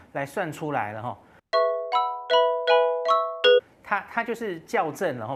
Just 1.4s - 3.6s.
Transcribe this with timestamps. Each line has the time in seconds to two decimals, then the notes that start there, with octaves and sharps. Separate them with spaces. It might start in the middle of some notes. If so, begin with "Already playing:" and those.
1.53 G#4 B4 E5 C#6
1.92 F#5 B5 E6
2.30 B4 E5 B5
2.67 B4 E5 G#5 B5
3.05 E5 C#6 E6
3.44 G#4 B4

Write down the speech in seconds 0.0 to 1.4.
来算出来了哈，